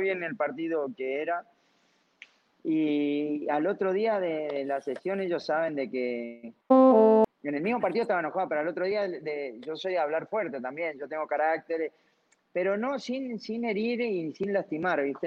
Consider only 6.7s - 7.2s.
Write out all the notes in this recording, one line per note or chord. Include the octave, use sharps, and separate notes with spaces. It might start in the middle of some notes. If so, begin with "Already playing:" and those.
Already playing: C4
A3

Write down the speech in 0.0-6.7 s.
bien el partido que era. Y al otro día de la sesión ellos saben de que